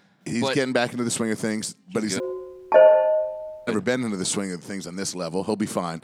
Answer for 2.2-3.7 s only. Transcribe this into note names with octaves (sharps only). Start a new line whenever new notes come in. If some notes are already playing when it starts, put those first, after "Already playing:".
Already playing: F#4 C5
C5 D#5 A5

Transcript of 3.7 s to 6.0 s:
never been into the swing of things on this level. He'll be fine.